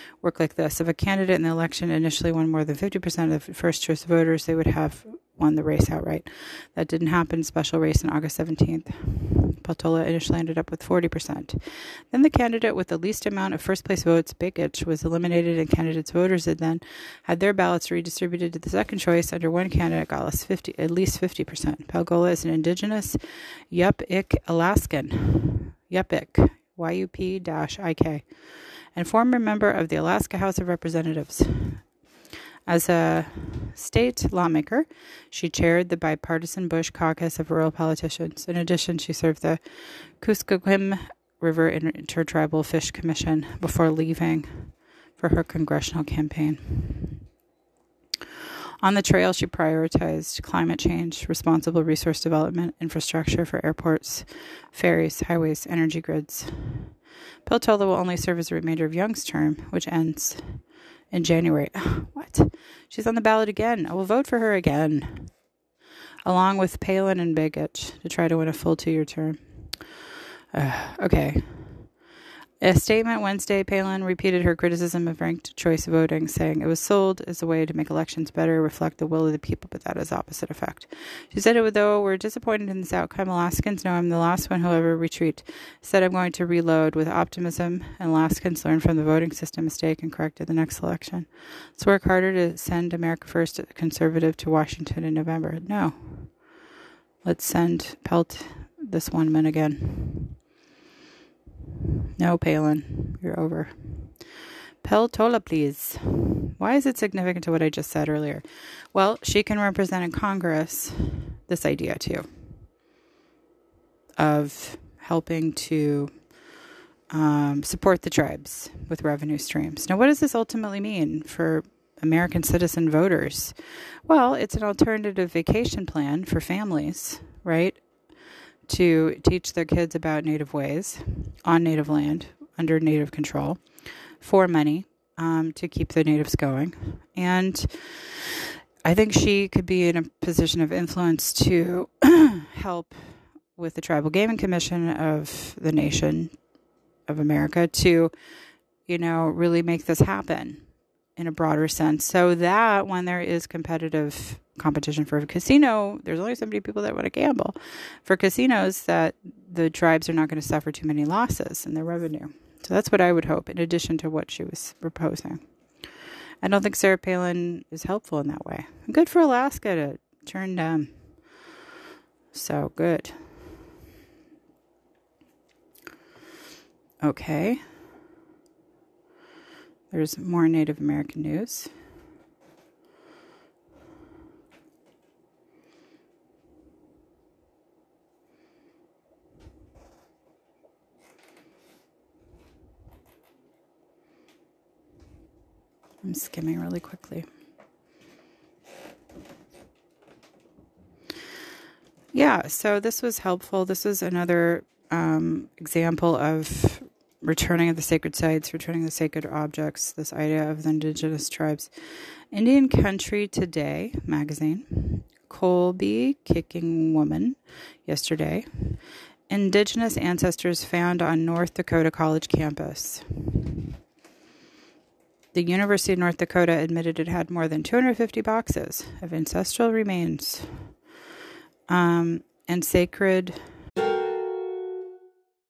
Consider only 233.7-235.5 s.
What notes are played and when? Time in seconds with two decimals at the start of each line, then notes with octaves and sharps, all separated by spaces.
233.76 F#4 A4 A#4 F5 G5